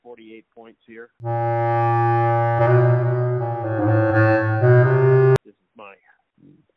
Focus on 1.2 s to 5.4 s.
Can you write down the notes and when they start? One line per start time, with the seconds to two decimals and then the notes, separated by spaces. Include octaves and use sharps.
1.21 A#2
2.60 A#2
2.67 B2
3.03 B2
3.39 A#2
3.63 A2
3.79 G#2
3.88 A2
4.12 A2
4.60 B2
4.84 C3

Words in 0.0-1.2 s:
48 points here.